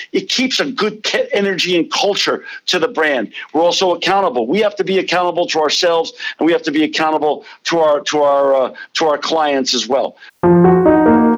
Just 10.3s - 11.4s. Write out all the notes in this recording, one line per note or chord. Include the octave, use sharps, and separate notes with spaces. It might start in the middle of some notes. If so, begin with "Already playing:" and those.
F3
F#4
D#4
A#3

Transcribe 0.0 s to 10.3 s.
It keeps a good energy and culture to the brand. We're also accountable. We have to be accountable to ourselves, and we have to be accountable to our to our uh, to our clients as well.